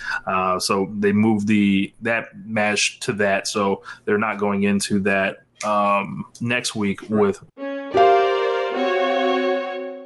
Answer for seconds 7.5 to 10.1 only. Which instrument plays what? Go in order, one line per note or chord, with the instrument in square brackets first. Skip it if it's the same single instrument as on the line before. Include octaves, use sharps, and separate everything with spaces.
[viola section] C#4
[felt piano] G4 F5 [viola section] A#4 C5 D5
[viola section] C4 F#4 C#5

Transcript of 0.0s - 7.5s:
Uh, so they moved the that match to that. So they're not going into that um, next week with.